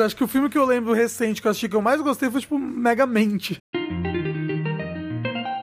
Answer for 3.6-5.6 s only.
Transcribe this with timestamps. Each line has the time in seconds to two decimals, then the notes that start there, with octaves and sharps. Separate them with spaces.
3.74 D#4 F4
3.90 F2
4.05 D#4 G4
4.14 F4
4.19 D#3
4.25 G4
4.35 D#4
4.49 D#3 G4
4.65 G3 A#4
4.79 F2 D#5
4.95 D#4
5.10 A#2
5.25 A#3 C5
5.35 F5
5.45 G5